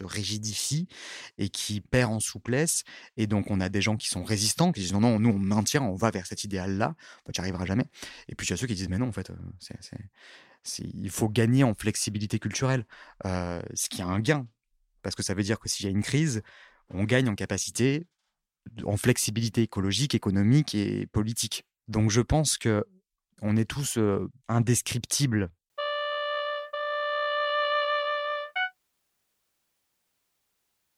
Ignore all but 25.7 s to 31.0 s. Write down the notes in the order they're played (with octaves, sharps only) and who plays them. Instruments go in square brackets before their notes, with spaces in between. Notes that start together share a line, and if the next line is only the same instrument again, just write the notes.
[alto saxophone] D5
D5
F#5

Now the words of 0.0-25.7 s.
rigidifie et qui perd en souplesse. Et donc, on a des gens qui sont résistants, qui disent non, non, nous, on maintient, on va vers cet idéal-là. tu n'y arriveras jamais. Et puis, il y a ceux qui disent mais non, en fait, euh, c'est il faut gagner en flexibilité culturelle, euh, ce qui a un gain parce que ça veut dire que s'il y a une crise, on gagne en capacité, en flexibilité écologique, économique et politique. Donc je pense que on est tous euh, indescriptibles.